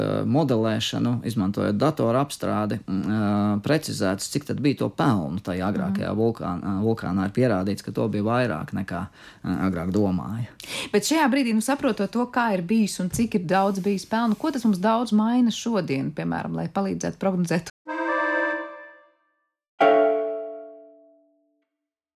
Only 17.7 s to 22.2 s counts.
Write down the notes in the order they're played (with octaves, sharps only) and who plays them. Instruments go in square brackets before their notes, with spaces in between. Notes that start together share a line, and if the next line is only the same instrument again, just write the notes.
[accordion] D#4 E4 C5
[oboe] D5
[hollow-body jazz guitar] D4 A4 C#5 E5 F5 G5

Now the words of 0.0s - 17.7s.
uh, modelēšanu, izmantojot datoru apstrādi, uh, precizēts, cik tad bija to pelnu tajā agrākajā mm. vulkānā. Vulkānā ir pierādīts, ka to bija vairāk nekā agrāk domāja. Bet šajā brīdī, nu, saprotot to, kā ir bijis un cik ir daudz bijis pelnu, ko tas mums daudz maina šodien, piemēram, lai palīdzētu prognozēt